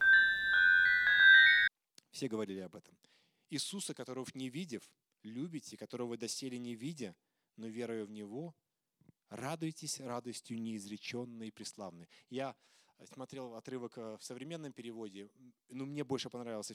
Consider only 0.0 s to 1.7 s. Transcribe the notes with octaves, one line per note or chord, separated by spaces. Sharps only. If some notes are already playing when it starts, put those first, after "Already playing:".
G6
A6
F#6
B6
G#6
G6
A#6
C#7